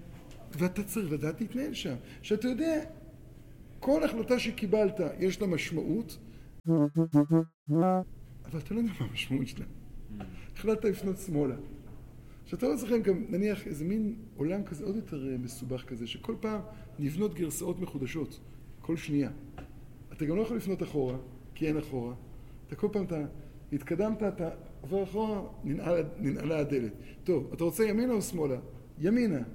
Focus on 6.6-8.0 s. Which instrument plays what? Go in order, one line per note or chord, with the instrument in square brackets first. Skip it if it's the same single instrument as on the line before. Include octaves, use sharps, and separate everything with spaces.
[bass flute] E3
D3
E3
D3
E3
D3
E3
F#3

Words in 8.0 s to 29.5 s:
אבל אתה לא יודע מה המשמעות שלה. החלטת לפנות שמאלה. שאתה לא צריך גם, נניח, איזה מין עולם כזה עוד יותר אה, מסובך כזה, שכל פעם נבנות גרסאות מחודשות, כל שנייה. אתה גם לא יכול לפנות אחורה, כי אין אחורה. אתה כל פעם, אתה התקדמת, אתה עובר אחורה, ננעלה, ננעלה הדלת. טוב, אתה רוצה ימינה או שמאלה? ימינה.